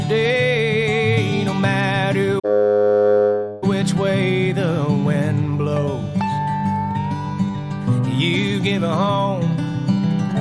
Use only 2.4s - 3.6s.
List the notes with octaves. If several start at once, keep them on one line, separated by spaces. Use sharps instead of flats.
G#2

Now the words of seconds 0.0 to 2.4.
day, no matter